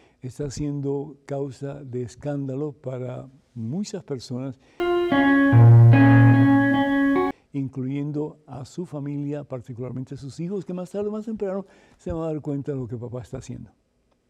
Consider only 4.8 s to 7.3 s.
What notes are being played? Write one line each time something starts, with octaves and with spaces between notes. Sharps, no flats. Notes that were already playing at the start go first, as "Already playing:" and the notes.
Already playing: F4
C#4
A#2
C#4
C#4
C#4
F#4